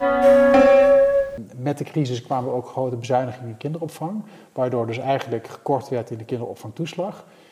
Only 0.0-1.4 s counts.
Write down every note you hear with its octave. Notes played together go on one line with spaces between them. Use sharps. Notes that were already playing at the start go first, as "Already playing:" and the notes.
Already playing: B3 C#4
C#5
C4